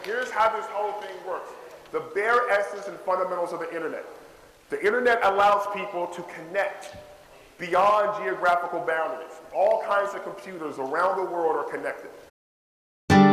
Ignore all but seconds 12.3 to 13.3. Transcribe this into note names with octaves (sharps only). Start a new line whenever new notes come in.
D3 G3 D4 A4